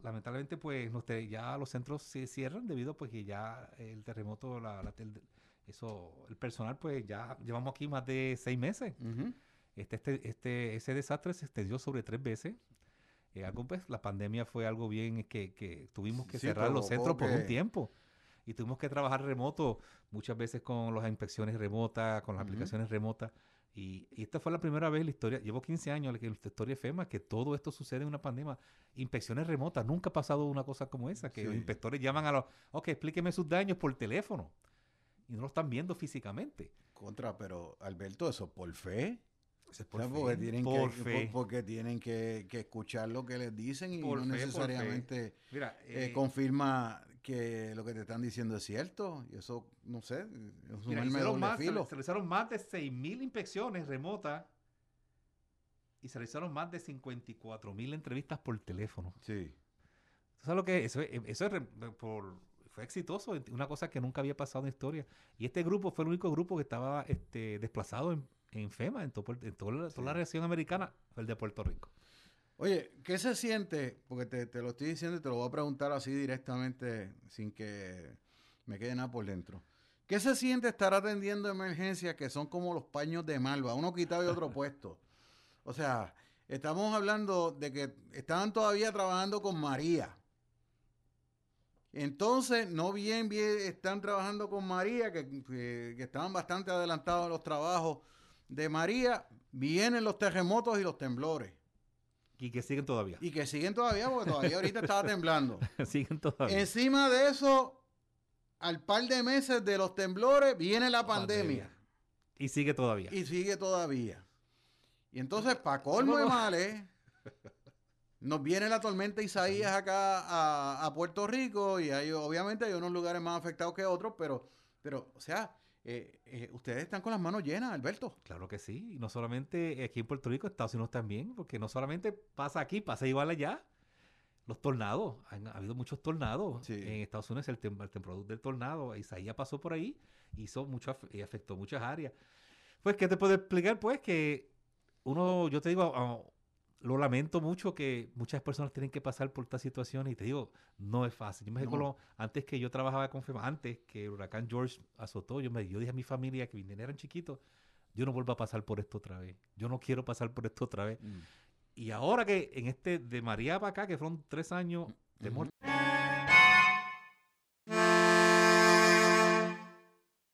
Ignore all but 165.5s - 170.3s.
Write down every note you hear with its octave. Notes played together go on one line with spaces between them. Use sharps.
C#3 C#4 D4 G#5 A5
F#5 A5 C6 C#6 D#6 E6
F3 A3